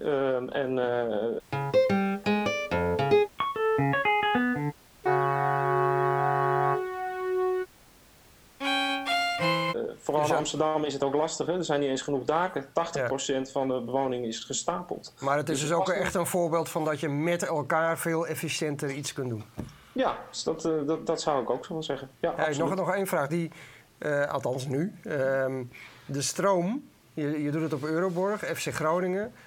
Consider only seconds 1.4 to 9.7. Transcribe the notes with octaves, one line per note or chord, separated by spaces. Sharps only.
C#3
C5
G3
G#3
D5
F2
C#3
G#4
C#6
A4
C#3
C#5
G#4
G#4
B3
D3
C#3 F#4
C#4 G5
F5
E3 C5 C6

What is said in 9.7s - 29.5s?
vooral Dus in. Amsterdam is het ook lastig. Hè? Er zijn niet eens genoeg daken. 80% van de bewoning is gestapeld. Maar het is Dus dus ook echt een voorbeeld van dat je met elkaar veel efficiënter iets kunt doen. Ja, dus dat, dat, dat zou ik ook zo wel zeggen. Ja, Hey, nog, nog één vraag, die, althans nu. Ehm, de stroom, je, je doet het op Euroborg, FC Groningen.